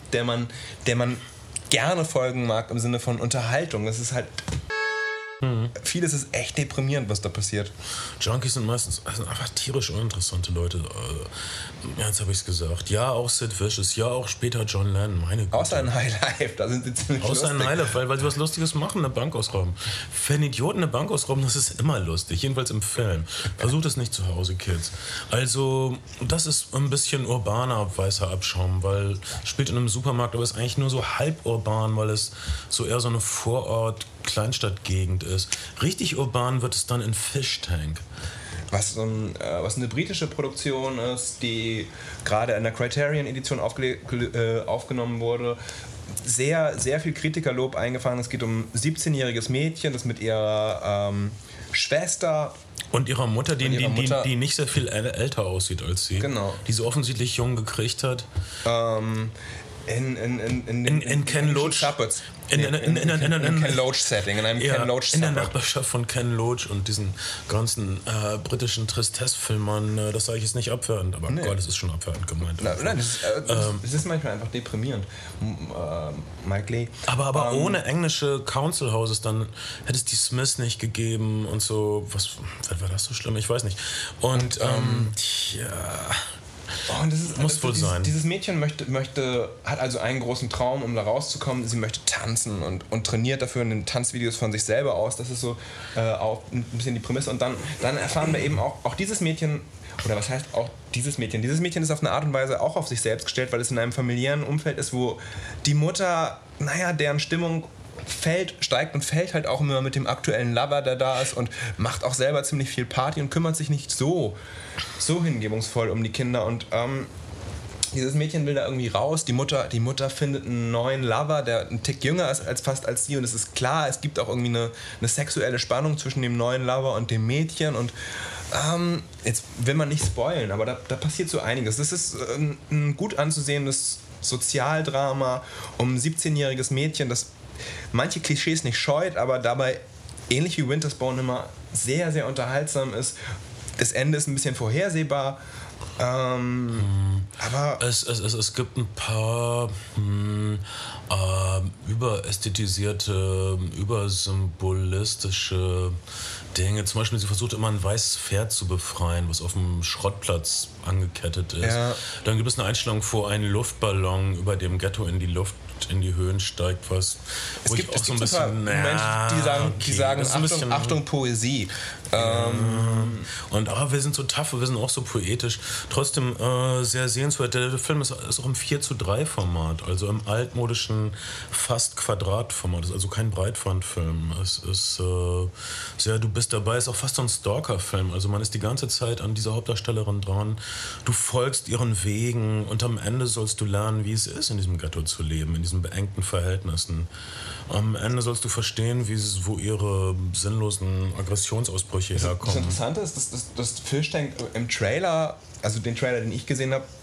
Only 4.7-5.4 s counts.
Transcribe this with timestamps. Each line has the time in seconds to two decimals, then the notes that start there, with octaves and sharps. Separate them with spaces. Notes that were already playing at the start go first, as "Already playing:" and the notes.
Already playing: A4 C#5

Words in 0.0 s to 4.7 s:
der man, der man gerne folgen mag im Sinne von Unterhaltung. Das ist halt,